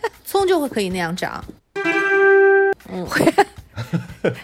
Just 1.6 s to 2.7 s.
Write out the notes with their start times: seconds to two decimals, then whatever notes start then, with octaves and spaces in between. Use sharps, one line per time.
1.76 G4
1.84 E4
1.92 G4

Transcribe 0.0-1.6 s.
葱就会可以那样长。